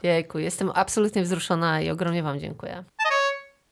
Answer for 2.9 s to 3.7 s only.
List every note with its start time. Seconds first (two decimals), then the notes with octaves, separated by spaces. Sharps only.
3.00 A5
3.05 D#5
3.10 C#5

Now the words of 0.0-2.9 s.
Jejku, jestem absolutnie wzruszona i ogromnie Wam dziękuję.